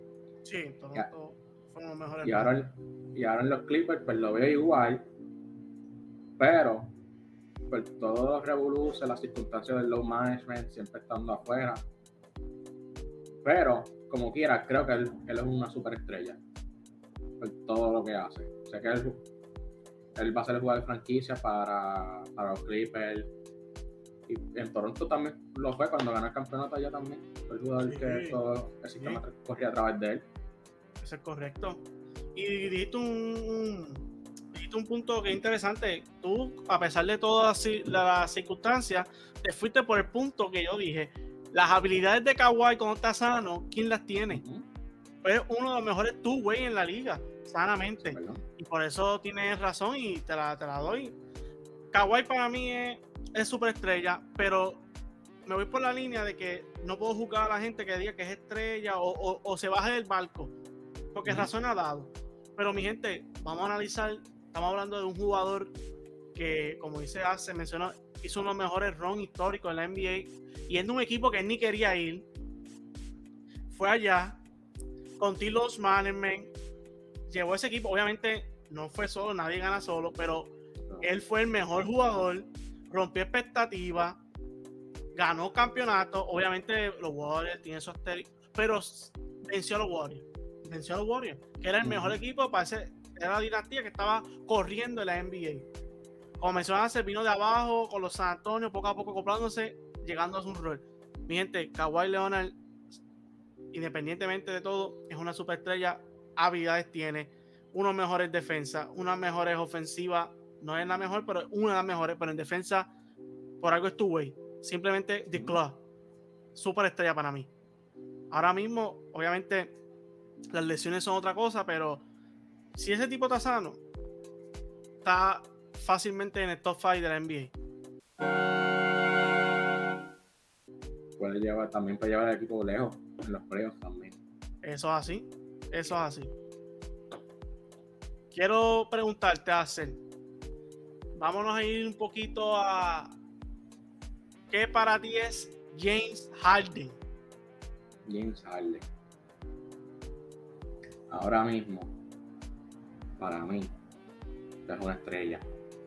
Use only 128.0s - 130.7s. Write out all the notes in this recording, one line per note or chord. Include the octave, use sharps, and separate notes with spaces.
D#3 F#3 C#4 F5 F#5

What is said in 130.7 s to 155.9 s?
Puede llevar, también puede llevar al equipo lejos en los playoffs también. Eso es así. Eso es así. Quiero preguntarte, Arcel. Vámonos a ir un poquito a. ¿Qué para ti es James Harden? James Harden. Ahora mismo, para mí, es una estrella.